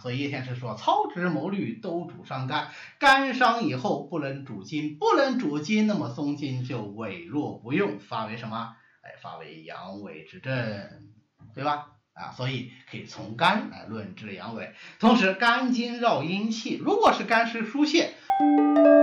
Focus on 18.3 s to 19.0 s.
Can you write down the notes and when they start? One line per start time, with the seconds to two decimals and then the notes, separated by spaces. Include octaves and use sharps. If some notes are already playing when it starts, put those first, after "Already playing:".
Already playing: G5
18.40 D4
18.58 A4
18.76 D4 E5
18.85 D5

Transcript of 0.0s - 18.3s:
所以叶先生说，操之谋虑都主伤肝，肝伤以后不能主筋，不能主筋，那么松筋就痿弱不用，发为什么？哎，发为阳痿之症，对吧？啊，所以可以从肝来论治阳痿。同时，肝经绕阴气，如果是肝湿疏泄。